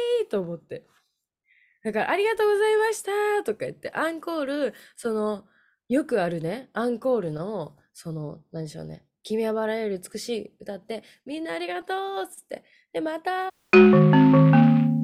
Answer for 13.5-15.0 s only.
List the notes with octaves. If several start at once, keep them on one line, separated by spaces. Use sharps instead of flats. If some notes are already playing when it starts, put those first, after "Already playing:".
G#3 F#4
D#3
C4
D#3
A#3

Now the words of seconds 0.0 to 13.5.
いいと思って。だから、ありがとうございましたとか言って、アンコール、その、よくあるね、アンコールの、その、何でしょうね。君はバラより美しい歌って、みんなありがとうっつって、で、また？